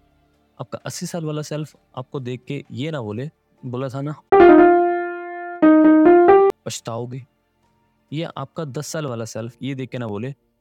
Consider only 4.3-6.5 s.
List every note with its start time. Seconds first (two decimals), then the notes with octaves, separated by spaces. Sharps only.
4.32 G4
4.40 F4
4.49 D#4
4.58 F4
5.62 D#4
5.84 D#4
6.05 F4
6.28 G4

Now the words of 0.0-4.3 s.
आपका अस्सी साल वाला सेल्फ आपको देख के ये ना बोले बोला था ना,